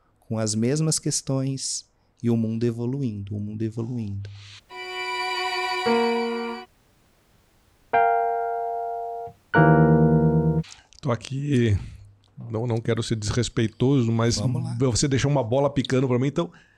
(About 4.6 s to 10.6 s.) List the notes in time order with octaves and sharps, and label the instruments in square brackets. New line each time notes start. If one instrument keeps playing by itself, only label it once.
[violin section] F#4 B5 D7
[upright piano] A#3
[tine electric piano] A#4 F5 G5
D#2 E3 A#3 A#4 F#6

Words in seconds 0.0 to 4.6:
com as mesmas questões, e o mundo evoluindo, o mundo evoluindo.